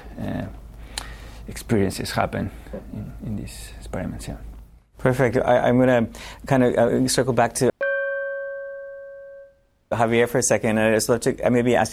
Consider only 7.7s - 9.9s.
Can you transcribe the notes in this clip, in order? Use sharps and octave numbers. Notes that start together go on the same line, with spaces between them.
C#5 G6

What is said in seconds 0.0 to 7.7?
uh, experiences happen in, in these experiments. Yeah. Perfect. I, am going to kind of uh, circle back to